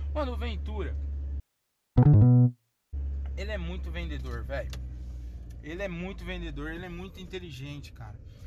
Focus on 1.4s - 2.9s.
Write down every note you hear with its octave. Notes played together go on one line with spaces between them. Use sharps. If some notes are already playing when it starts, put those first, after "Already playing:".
B2
D3
G#2
B2